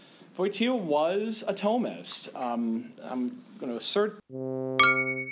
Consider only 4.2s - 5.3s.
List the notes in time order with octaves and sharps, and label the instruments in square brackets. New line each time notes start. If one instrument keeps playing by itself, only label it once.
[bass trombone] C3
[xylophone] D6 F6 [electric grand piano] C#7